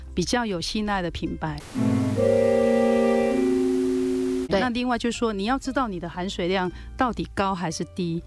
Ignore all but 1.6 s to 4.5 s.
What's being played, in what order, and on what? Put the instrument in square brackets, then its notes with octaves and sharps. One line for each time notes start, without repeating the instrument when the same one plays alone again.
[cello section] G#2 B2 A3 [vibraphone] C4
[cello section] A#3 G4 [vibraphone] A#4 C5 C#5
[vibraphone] C4 F#4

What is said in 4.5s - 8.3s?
那另外就是说，你要知道你的含水量到底高还是低。